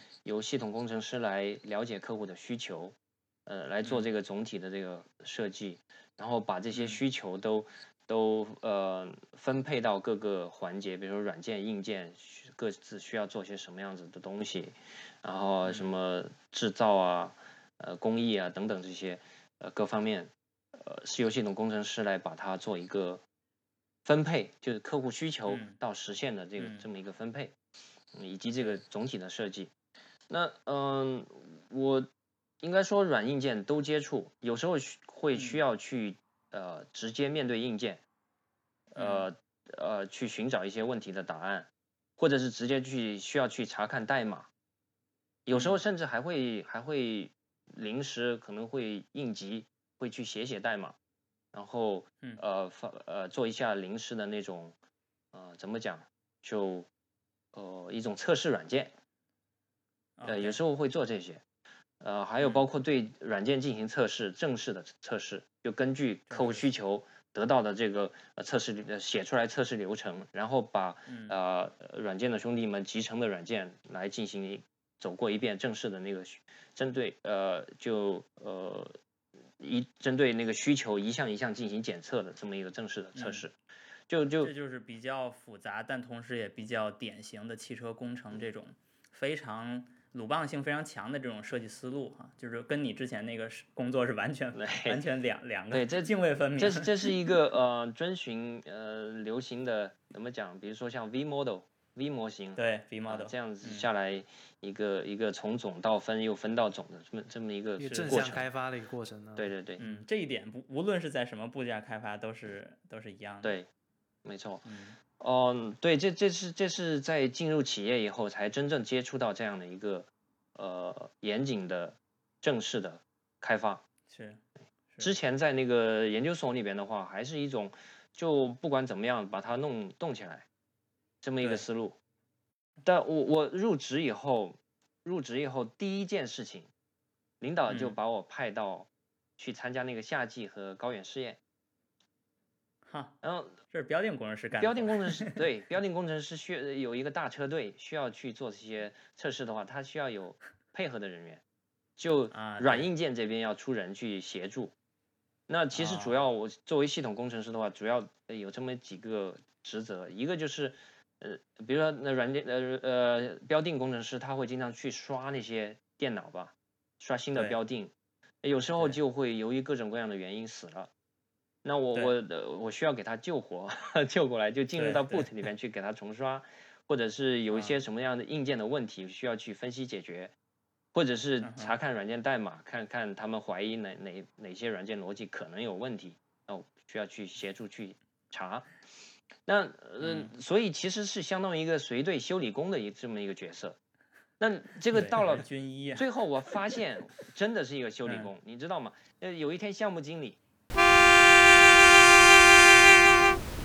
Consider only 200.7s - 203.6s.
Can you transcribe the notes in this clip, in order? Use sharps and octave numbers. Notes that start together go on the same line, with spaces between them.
F4 G4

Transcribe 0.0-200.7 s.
由系统工程师来了解客户的需求，呃，来做这个总体的这个设计，然后把这些需求都都呃分配到各个环节，比如说软件、硬件各自需要做些什么样子的东西，然后什么制造啊、呃工艺啊等等这些呃各方面。呃，是由系统工程师来把它做一个分配，就是客户需求到实现的这个、嗯、这么一个分配，嗯，以及这个总体的设计。那嗯、呃，我应该说软硬件都接触，有时候会需要去、嗯、呃直接面对硬件，呃呃去寻找一些问题的答案，或者是直接去需要去查看代码，有时候甚至还会还会临时可能会应急。会去写写代码，然后呃发呃做一下临时的那种呃怎么讲就呃一种测试软件，呃有时候会做这些，呃还有包括对软件进行测试，正式的测试，就根据客户需求得到的这个呃测试呃写出来测试流程，然后把呃软件的兄弟们集成的软件来进行走过一遍正式的那个针对呃就呃。一针对那个需求一项一项进行检测的这么一个正式的测试，嗯、就就这就是比较复杂，但同时也比较典型的汽车工程这种非常鲁棒性非常强的这种设计思路哈，就是跟你之前那个工作是完全完全两两个对这泾渭分明。这是这是一个 呃遵循呃流行的怎么讲？比如说像 V model。V 模型对 V model、啊、这样子下来 一个、嗯、一个从总到分又分到总的这么这么一个正向开发的一个过程呢。对对对，嗯，这一点不无论是在什么部件开发都是都是一样的。对，没错。嗯，哦，对，这这是这是在进入企业以后才真正接触到这样的一个呃严谨的正式的开发。是。之前在那个研究所里边的话，还是一种就不管怎么样把它弄动起来。这么一个思路，但我我入职以后，入职以后第一件事情，领导就把我派到去参加那个夏季和高远试验。哈，然后这是标定工程师干的。标定工程师对标定工程师需有一个大车队需要去做这些测试的话，他需要有配合的人员，就软硬件这边要出人去协助。那其实主要我作为系统工程师的话，主要有这么几个职责，一个就是。呃，比如说那软件呃呃标定工程师他会经常去刷那些电脑吧，刷新的标定，有时候就会由于各种各样的原因死了，那我我呃我需要给他救活 救过来，就进入到 boot 里面去给他重刷，或者是有一些什么样的硬件的问题需要去分析解决，或者是查看软件代码，看看他们怀疑哪哪哪些软件逻辑可能有问题，那我需要去协助去查。那嗯，所以其实是相当于一个随队修理工的一这么一个角色。那 这个到了军医，最后我发现 真的是一个修理工，你知道吗？呃，有一天项目经理